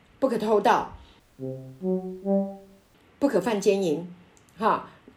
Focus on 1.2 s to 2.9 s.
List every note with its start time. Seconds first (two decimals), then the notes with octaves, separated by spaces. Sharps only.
1.39 C3
1.82 F#3
2.25 G3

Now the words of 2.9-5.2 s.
不可犯奸淫，哈，